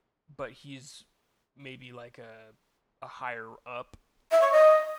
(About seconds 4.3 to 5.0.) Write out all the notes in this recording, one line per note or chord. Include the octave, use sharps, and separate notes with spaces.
E5
C#5
D#5